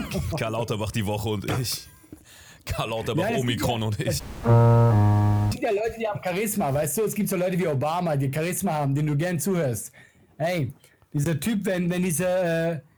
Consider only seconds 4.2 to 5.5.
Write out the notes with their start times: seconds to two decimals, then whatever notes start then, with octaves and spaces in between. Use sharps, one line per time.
4.44 A#2
4.91 G#2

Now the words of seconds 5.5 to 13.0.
gibt ja Leute, die haben Charisma, weißt du? Es gibt so Leute wie Obama, die Charisma haben, denen du gern zuhörst. Hey, dieser Typ, wenn, wenn dieser äh,